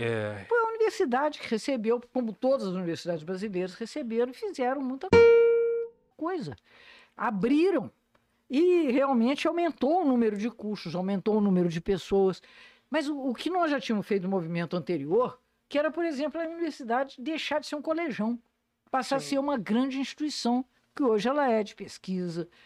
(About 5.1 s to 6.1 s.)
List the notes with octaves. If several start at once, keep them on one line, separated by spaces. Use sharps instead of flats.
A#4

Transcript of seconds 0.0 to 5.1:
é, Foi a universidade que recebeu, como todas as universidades brasileiras receberam e fizeram muita